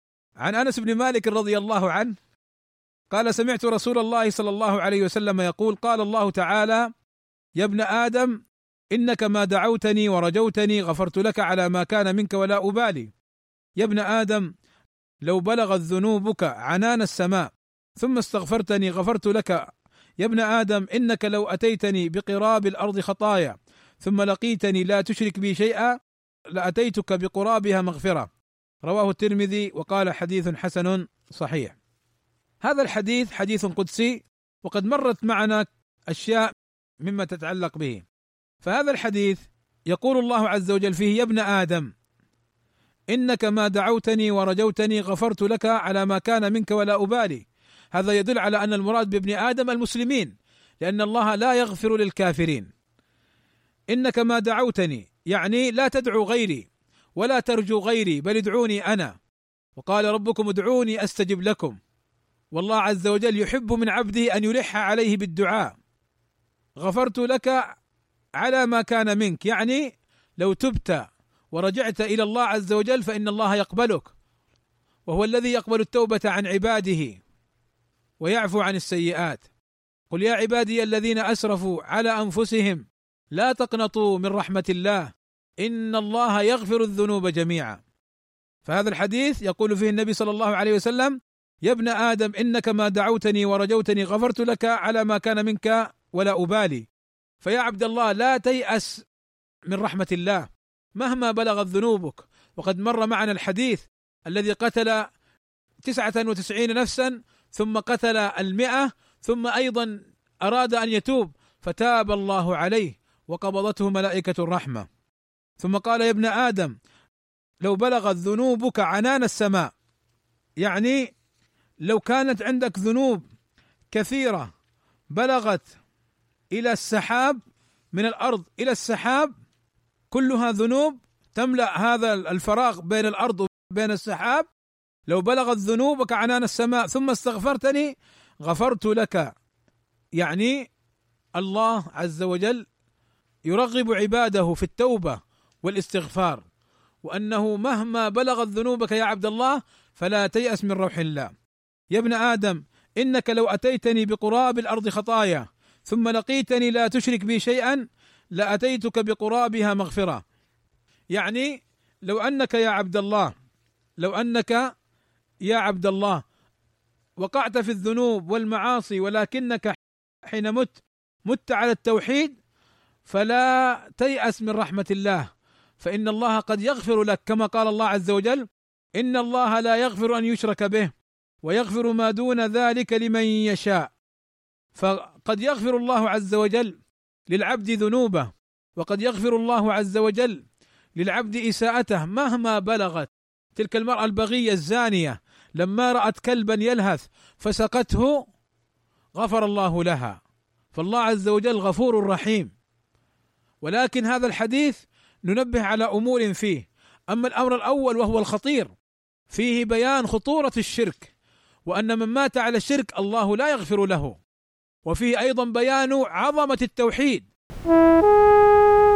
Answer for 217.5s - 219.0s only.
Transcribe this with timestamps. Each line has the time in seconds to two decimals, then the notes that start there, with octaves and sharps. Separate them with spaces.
217.67 E4
218.02 G#4